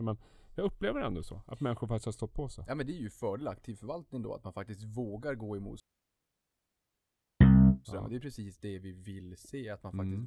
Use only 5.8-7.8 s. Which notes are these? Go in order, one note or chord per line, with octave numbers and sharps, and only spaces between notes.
C2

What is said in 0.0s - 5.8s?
Men jag upplever ändå så. Att människor faktiskt har stått på sig. Ja men det är ju fördel aktiv förvaltning då, att man faktiskt vågar gå emot